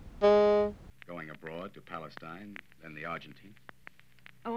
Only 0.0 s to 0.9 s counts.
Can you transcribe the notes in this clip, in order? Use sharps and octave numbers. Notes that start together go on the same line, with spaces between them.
G#3